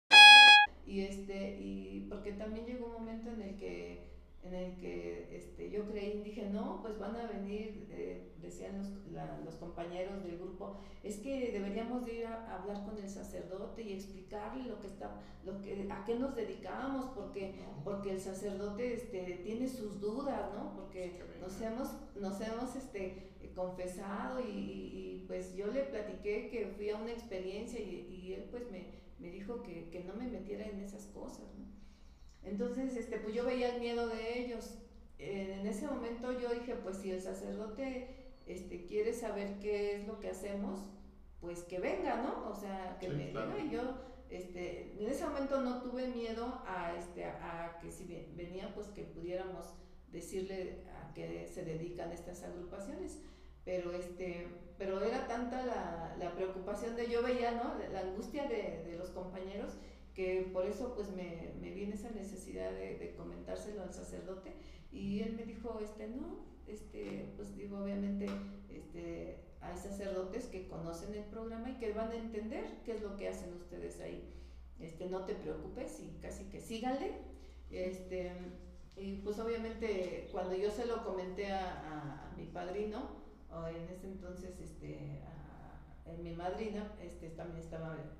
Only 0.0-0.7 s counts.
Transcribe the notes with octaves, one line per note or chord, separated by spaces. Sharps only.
G#5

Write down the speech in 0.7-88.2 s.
Y este, y porque también llegó un momento en el que en el que este, yo creí, dije, no, pues van a venir, eh, decían los, los, compañeros del grupo, es que deberíamos de ir a, hablar con el sacerdote y explicarle lo que está, lo que, a qué nos dedicamos, porque, porque el sacerdote este, tiene sus dudas, ¿no? Porque nos hemos, nos hemos este, confesado y, pues yo le platiqué que fui a una experiencia y, y él pues me, me dijo que, que no me metiera en esas cosas, ¿no? Entonces, este, pues yo veía el miedo de ellos. en ese momento yo dije, pues si el sacerdote este, quiere saber qué es lo que hacemos, pues que venga, ¿no? O sea, que me diga. Y yo, este, en ese momento no tuve miedo a, este, a, que si venía, pues que pudiéramos decirle a qué se dedican estas agrupaciones. Pero, este, pero era tanta la, la preocupación de, yo veía, ¿no? La angustia de, de los compañeros que por eso pues me, me viene esa necesidad de, comentárselo al sacerdote y él me dijo, este, no, este, pues digo, obviamente este, hay sacerdotes que conocen el programa y que van a entender qué es lo que hacen ustedes ahí. Este, no te preocupes y casi que síganle. Este, y pues obviamente cuando yo se lo comenté a, a, mi padrino, o en ese entonces este, a, mi madrina, este, también estaba